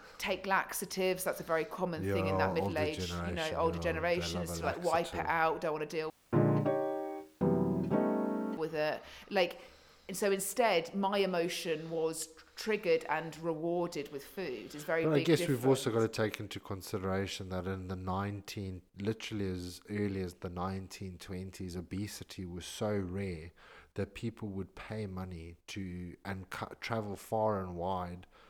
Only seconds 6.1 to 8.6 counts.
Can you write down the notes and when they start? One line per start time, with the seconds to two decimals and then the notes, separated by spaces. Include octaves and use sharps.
6.33 A#2 D3 F3 G#3 D#4
6.65 D#4 G4 C#5
7.41 F#2 C3 E3 G3 B3
7.90 G3 A3 B3 C#4 D#4